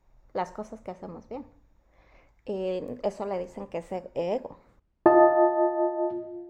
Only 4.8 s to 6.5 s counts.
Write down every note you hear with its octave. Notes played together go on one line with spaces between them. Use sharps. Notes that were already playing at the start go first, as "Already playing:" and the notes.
F4 D#5 A5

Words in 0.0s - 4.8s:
las cosas que hacemos bien. Y eso le dicen que es ego